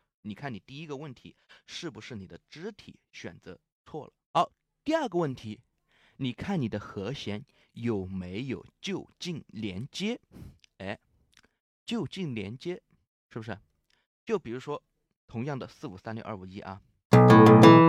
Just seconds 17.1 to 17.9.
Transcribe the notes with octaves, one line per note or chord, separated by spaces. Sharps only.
B1
A2
B1
E3